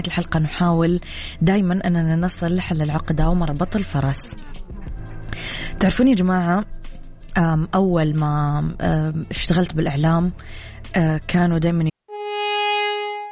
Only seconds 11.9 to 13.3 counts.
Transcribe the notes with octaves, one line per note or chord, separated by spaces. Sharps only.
G#4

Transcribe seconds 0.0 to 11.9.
الحلقة نحاول دايما أننا نصل لحل العقدة ومربط الفرس. تعرفون يا جماعة أول ما اشتغلت بالإعلام أه، كانوا دائما